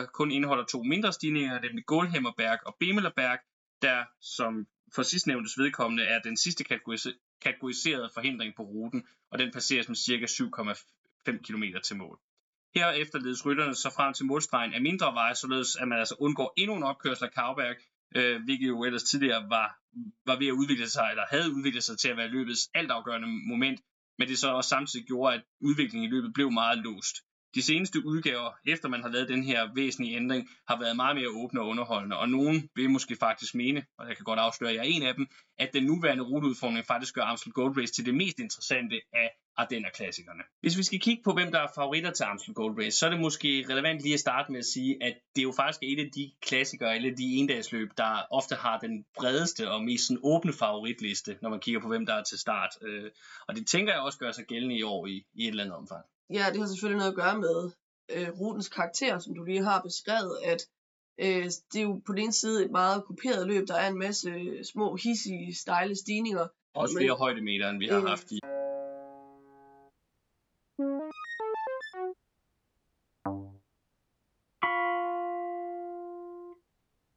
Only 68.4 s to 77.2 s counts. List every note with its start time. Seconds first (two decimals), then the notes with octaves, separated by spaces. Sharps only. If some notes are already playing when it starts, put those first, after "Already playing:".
68.43 C#3
70.79 C#4
70.99 D#4
71.11 D#6
71.24 A#6
71.40 A4
71.54 A5
71.67 C5
71.81 A6
71.93 F#4
73.26 G2
74.63 F4 B5 C#6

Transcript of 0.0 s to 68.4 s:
kun indeholder to mindre stigninger, nemlig Gålhemmerberg og Bemelerberg, der som for sidstnævntes vedkommende er den sidste kategoriseret forhindring på ruten, og den passeres med ca. 7,5 km til mål. Herefter ledes rytterne så frem til målstregen af mindre veje, således at man altså undgår endnu en opkørsel af Kavberg, øh, hvilket jo ellers tidligere var, var ved at udvikle sig, eller havde udviklet sig til at være løbets altafgørende moment, men det så også samtidig gjorde, at udviklingen i løbet blev meget låst. De seneste udgaver, efter man har lavet den her væsentlige ændring, har været meget mere åbne og underholdende, og nogen vil måske faktisk mene, og jeg kan godt afsløre, at jeg er en af dem, at den nuværende ruteudformning faktisk gør Amstel Gold Race til det mest interessante af Ardenner-klassikerne. Hvis vi skal kigge på, hvem der er favoritter til Amstel Gold Race, så er det måske relevant lige at starte med at sige, at det er jo faktisk et af de klassikere, eller de endagsløb, der ofte har den bredeste og mest sådan åbne favoritliste, når man kigger på, hvem der er til start. Øh, og det tænker jeg også gør sig gældende i år i, i et eller andet omfang. Ja, det har selvfølgelig noget at gøre med øh, rutens karakter, som du lige har beskrevet, at øh, det er jo på den ene side et meget kuperet løb, der er en masse små, hissige, stejle stigninger, også flere højdemeter, end vi har haft i...